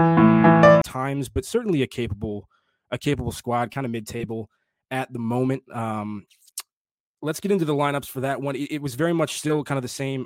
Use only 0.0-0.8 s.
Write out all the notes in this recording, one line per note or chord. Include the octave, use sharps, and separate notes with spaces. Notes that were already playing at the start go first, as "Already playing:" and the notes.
Already playing: E3
A2
E3
D5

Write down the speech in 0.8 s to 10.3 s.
times, but certainly a capable a capable squad, kind of mid table at the moment. Um, let's get into the lineups for that one. It, it was very much still kind of the same.